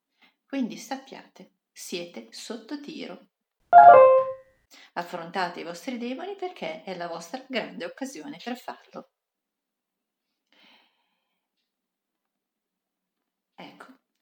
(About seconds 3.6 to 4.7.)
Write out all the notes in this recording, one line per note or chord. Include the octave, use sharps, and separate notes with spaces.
F5
G#5
F5
D5
C5